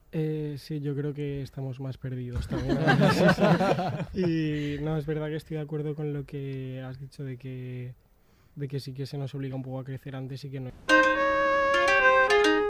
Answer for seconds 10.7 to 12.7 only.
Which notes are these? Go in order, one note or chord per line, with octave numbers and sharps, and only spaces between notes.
D#4 C5
D#4
C#5
F4
G4
C5
F4 G#4
D#4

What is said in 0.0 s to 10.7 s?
Eh, sí, yo creo que estamos más perdidos también. Y no, es verdad que estoy de acuerdo con lo que has dicho de que, de que sí que se nos obliga un poco a crecer antes y que no